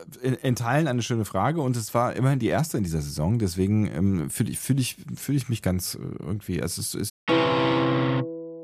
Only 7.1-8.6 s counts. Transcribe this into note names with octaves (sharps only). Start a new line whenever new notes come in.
C3 E3 C#4